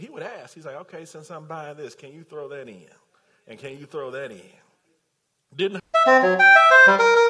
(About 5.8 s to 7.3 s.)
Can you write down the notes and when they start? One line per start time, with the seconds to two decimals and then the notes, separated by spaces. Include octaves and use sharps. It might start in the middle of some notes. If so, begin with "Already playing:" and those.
5.94 E5
6.07 C4
6.22 F#3
6.39 G5
6.56 E5
6.71 C5
6.87 G3
6.99 A#4
7.16 A#4